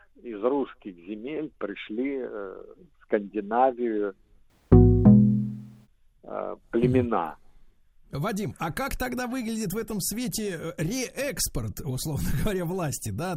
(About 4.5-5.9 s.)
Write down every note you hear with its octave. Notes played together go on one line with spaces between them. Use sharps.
A1 G#2 E3 B3 F#4
B2 G#3 B3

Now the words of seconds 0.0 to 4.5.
Из русских земель пришли э, в Скандинавию